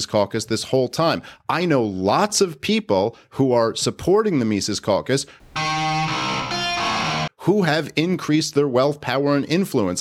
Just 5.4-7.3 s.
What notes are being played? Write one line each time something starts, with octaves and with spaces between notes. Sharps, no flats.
D#3
C2
F4
F#2 A2
D#2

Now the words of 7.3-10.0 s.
who have increased their wealth, power, and influence.